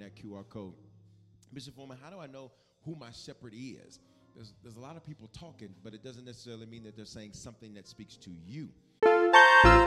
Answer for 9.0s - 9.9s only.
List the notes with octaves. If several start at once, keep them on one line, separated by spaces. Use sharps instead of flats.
F4 A4
C5 A5 A#5 C#6 G6
A1 F4 E6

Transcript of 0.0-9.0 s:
that QR code. Bishop Foreman, how do I know who my shepherd is? There's, there's a lot of people talking, but it doesn't necessarily mean that they're saying something that speaks to you.